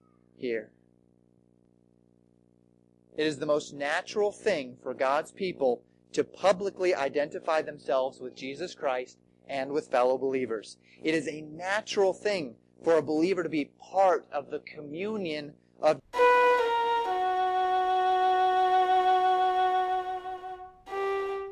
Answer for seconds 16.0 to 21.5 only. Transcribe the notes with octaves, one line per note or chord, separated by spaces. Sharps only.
B4
A#4
F#4
G4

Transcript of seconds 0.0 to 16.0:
here. It is the most natural thing for God's people to publicly identify themselves with Jesus Christ and with fellow believers. It is a natural thing for a believer to be part of the communion of